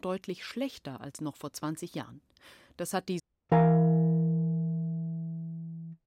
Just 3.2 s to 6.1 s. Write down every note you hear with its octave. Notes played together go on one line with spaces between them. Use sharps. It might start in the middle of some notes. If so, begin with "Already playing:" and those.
E3 A#4 F5 G#5